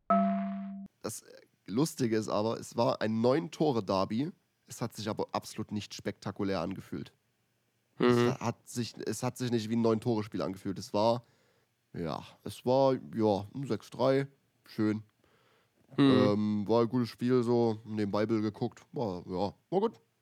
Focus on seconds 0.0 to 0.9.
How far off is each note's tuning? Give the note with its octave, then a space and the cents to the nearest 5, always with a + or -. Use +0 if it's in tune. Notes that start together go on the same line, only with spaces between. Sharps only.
G3 +5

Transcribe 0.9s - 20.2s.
das Lustige ist aber, es war ein neun Tore Derby. Es hat sich aber absolut nicht spektakulär angefühlt. Es, hat sich, es hat sich nicht wie ein neun Tore Spiel angefühlt. Es war ja, es war ja ein 6-3, schön. Ähm, war ein gutes Spiel, so nebenbei Bill geguckt. War, ja, war gut.